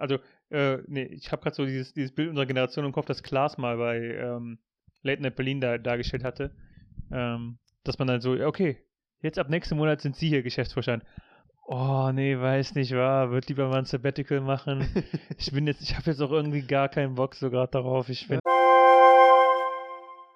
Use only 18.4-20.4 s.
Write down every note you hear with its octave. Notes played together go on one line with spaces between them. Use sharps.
F4 C5 G5 C6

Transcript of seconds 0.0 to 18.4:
Also, äh, nee, ich habe gerade so dieses, dieses Bild unserer Generation im Kopf, das Klaas mal bei ähm, Late Night Berlin da dargestellt hatte. Ähm, dass man dann so, okay, jetzt ab nächsten Monat sind Sie hier Geschäftsvorstand. Oh, nee, weiß nicht, war, wird lieber mal ein Sabbatical machen. Ich bin jetzt, ich habe jetzt auch irgendwie gar keinen Bock so gerade darauf. Ich bin,